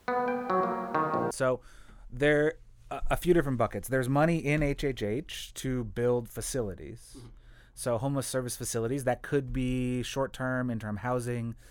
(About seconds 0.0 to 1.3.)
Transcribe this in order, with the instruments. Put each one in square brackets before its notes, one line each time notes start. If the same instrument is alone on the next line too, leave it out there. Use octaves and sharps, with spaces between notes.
[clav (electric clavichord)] B3
G5
F#3
A#3
D#3
A#1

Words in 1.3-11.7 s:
So there are a few different buckets. There's money in HHH to build facilities. So homeless service facilities that could be short-term, interim housing,